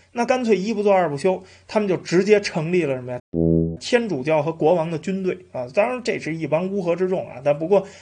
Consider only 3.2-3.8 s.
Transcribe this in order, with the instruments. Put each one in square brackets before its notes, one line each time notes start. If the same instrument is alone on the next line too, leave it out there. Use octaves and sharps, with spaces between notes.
[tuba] E2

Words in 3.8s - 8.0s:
天主教和国王的军队啊！当然这是一帮乌合之众啊，但不过